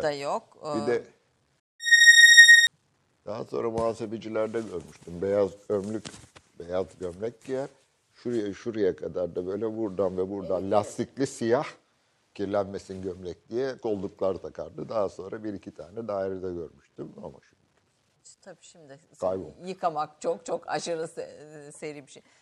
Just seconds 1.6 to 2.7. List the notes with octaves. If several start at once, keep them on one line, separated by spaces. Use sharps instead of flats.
A#6